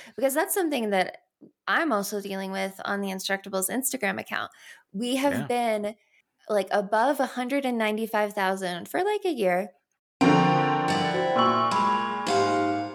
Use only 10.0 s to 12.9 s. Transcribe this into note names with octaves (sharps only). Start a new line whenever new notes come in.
D3 F3 C4 A#4 G5 A#5 C#6
E4 D5 F#5
F#4 C5 G5
A#2 C6 C#6 E6 F#7
G#3 B5 F7
G#2 D#4 G4 F5 F#5 C6